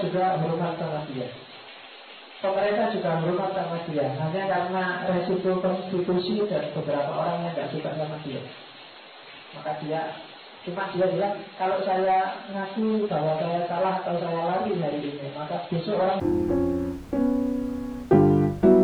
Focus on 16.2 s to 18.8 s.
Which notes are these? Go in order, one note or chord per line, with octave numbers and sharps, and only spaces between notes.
F2 G#2
F2 C#4
B3 C#4
G2 D3 G3 F4 G4
F#3 G3 B3 E4 F#4